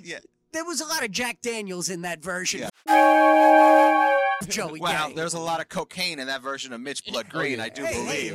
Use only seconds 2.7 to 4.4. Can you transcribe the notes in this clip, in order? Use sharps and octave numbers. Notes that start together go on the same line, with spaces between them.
D#4 C#5 G5 G#5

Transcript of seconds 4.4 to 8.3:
of Joey Wow, Gay. there's a lot of cocaine in that version of Mitch Blood Green. Oh, I do Hey, hey, believe.